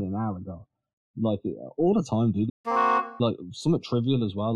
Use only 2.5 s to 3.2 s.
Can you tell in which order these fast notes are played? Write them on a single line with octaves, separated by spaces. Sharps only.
A#3 C4 F#4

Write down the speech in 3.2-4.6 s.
Like something trivial as well.